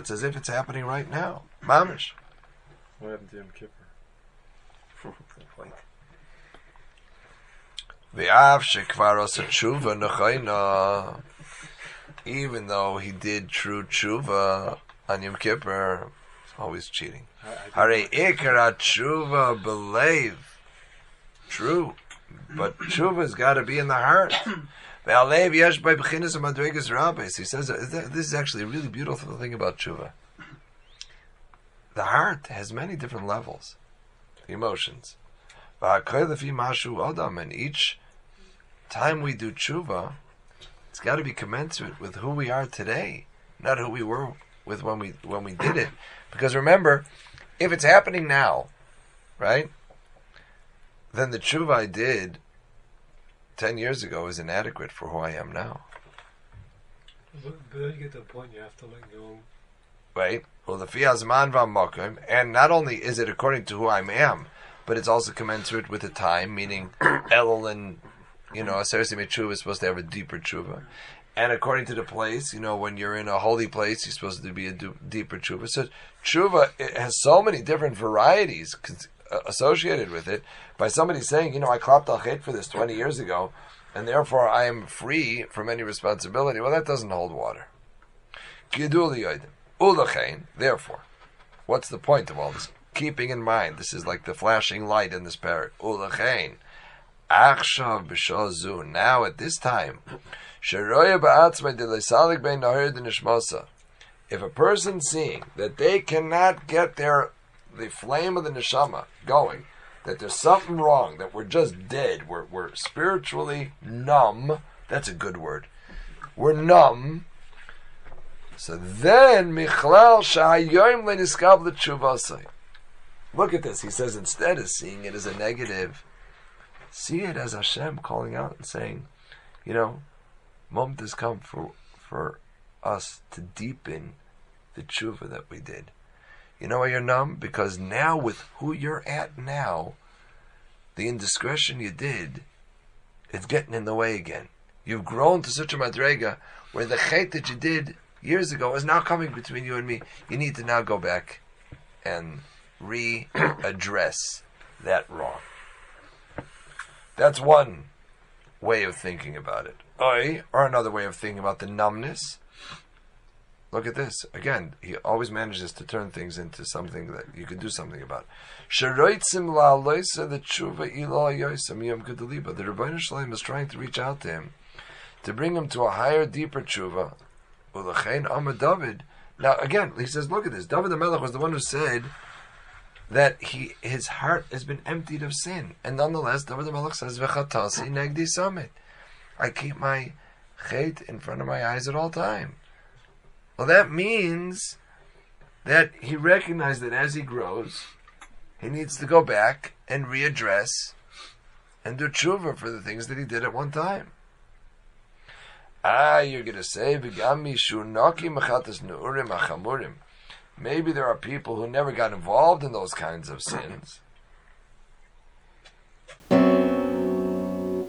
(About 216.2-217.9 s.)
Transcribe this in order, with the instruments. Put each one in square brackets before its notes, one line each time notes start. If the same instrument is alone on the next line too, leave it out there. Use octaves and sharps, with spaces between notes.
[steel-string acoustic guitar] F#2 F#3 B3 C4 F#4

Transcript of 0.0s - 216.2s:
It's as if it's happening right now. Mamish. What happened to Yom Kippur? Good point. V'av shekvar tshuva nechayna. Even though he did true tshuva on Yom Kippur, always cheating. I, I think- Hare ikara tshuva believe. True. But tshuva's got to be in the heart. Ve'alev yesh by b'chinas of madrigas rabbis. He says this is actually a really beautiful thing about tshuva. The heart has many different levels, the emotions. V'hakoy lefi mashu adam, and each time we do tshuva, it's got to be commensurate with who we are today, not who we were with when we when we did it. Because remember, if it's happening now, right, then the tshuva I did ten years ago is inadequate for who I am now. But, then you get to a point you have to let go. Right? Well, the fiazman v'amakim, and not only is it according to who I am, but it's also commensurate with the time, meaning Elul and you know, Aserisi Tshuva is supposed to have a deeper tshuva. And according to the place, you know, when you're in a holy place, you're supposed to be a du- deeper tshuva. So tshuva it has so many different varieties uh, associated with it. By somebody saying, you know, I clapped al for this 20 years ago, and therefore I am free from any responsibility. Well, that doesn't hold water. Therefore, what's the point of all this? Keeping in mind, this is like the flashing light in this parrot. Now at this time. If a person seeing that they cannot get their the flame of the neshama going, that there's something wrong, that we're just dead, we're we're spiritually numb. That's a good word. We're numb. So then, Michlal. Look at this. He says instead of seeing it as a negative, see it as Hashem calling out and saying, you know, moment has come for for us to deepen the tshuva that we did. You know why you're numb? Because now with who you're at now, the indiscretion you did, it's getting in the way again. You've grown to such a madrega where the chait that you did years ago is now coming between you and me. You need to now go back and readdress that wrong. That's one way of thinking about it. Or another way of thinking about the numbness. Look at this. Again, he always manages to turn things into something that you could do something about. The Ribono Shel Olam is trying to reach out to him to bring him to a higher, deeper tshuva. David. Now again, he says, look at this. David the Melech was the one who said that he his heart has been emptied of sin, and nonetheless, David the Melech says, "V'chatasi negdi summit." I keep my chait in front of my eyes at all time. Well, that means that he recognized that as he grows, he needs to go back and readdress and do tshuva for the things that he did at one time. Ah, you're going to say. Maybe there are people who never got involved in those kinds of sins.